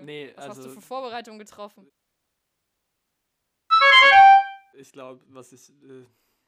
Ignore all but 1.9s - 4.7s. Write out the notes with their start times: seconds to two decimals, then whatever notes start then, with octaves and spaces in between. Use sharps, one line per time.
3.71 E6
3.81 C#5
3.91 C6
4.01 C#5
4.11 G5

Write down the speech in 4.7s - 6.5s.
Ich glaube, was ich, äh,